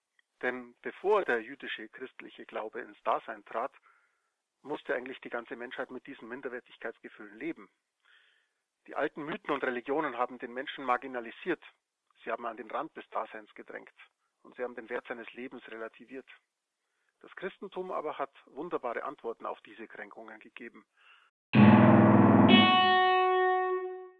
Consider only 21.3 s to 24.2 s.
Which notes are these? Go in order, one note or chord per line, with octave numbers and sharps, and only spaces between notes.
G#2 B2
F#4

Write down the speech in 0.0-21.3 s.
Denn bevor der jüdische christliche Glaube ins Dasein trat, musste eigentlich die ganze Menschheit mit diesen Minderwertigkeitsgefühlen leben. Die alten Mythen und Religionen haben den Menschen marginalisiert Sie haben an den Rand des Daseins gedrängt und sie haben den Wert seines Lebens relativiert. Das Christentum aber hat wunderbare Antworten auf diese Kränkungen gegeben.